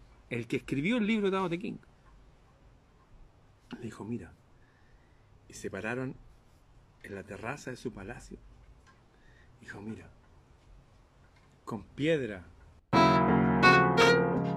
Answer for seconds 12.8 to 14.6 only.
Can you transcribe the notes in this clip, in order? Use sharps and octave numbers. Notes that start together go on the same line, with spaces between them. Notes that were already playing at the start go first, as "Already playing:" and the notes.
D#2 C#3 F#3 A#3 E4
D#2 C#3 F#3 A#3
C#3 F3 A3 C4 F#4
C#3 F3 A3 C4 A#4
C#3 F3 G#3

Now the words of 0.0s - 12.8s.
el que escribió el libro de Tao Te King. Le dijo, mira, y se pararon en la terraza de su palacio. Dijo, mira, con piedra,